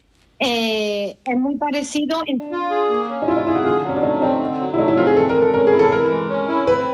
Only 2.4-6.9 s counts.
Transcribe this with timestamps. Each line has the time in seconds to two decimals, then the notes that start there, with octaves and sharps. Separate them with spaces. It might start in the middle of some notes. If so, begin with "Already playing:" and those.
Already playing: D4
2.52 F4
2.71 G#4
2.90 A#3
3.09 C#4
3.22 D#4
3.27 E4 F4
3.37 D#4
3.47 E4 G#4
3.55 F#4
3.65 D3 F4
3.84 F#3
3.89 C#4
3.96 D4
4.03 A3 D#4
4.21 C4 D#4
4.40 D3
4.60 F#3
4.74 E4
4.78 A3 D#4
4.88 E4
4.97 C4 F4
5.07 G#4
5.16 E3 A4
5.29 A#4
5.35 G#3
5.42 A4
5.54 C#4 A#4
5.67 G#4
5.72 E4
5.79 A4
5.92 E3 A#4
6.10 G#3
6.29 C#4
6.48 E4
6.67 C4 B4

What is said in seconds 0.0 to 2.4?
eh, es muy parecido en